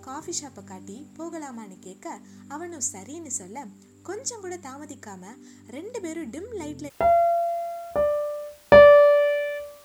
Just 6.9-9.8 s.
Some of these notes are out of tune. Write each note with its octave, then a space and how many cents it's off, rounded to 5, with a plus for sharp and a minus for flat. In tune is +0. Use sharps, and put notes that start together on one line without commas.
F5 -40
D5 +5
D5 -20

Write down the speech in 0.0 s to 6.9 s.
காஃபி ஷாப்பை காட்டி போகலாமான்னு கேட்க அவனும் சரின்னு சொல்ல கொஞ்சம் கூட தாமதிக்காம ரெண்டு பேரும் டிம் லைட்ல